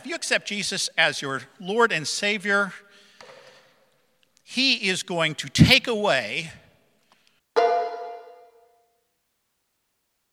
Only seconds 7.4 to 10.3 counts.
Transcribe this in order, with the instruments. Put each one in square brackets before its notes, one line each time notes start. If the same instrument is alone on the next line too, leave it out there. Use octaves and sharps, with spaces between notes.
[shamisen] A#4 B4 F5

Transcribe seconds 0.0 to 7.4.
If you accept Jesus as your Lord and Savior, he is going to take away